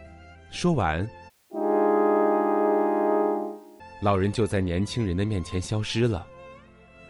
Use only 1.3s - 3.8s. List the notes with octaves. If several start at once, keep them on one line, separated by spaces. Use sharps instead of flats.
G#3 D4 D#4 F4 G4 G#4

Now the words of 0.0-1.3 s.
说完，